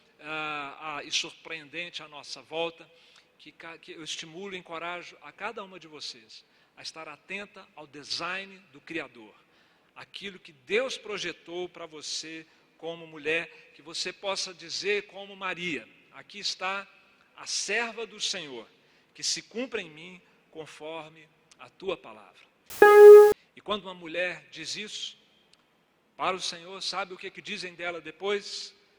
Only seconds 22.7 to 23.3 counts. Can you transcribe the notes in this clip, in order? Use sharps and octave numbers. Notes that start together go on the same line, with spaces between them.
G#4